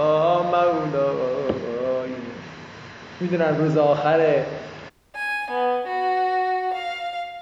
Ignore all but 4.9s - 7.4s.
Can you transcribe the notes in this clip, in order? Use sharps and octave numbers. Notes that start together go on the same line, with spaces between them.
G#5
B3
F#4
F5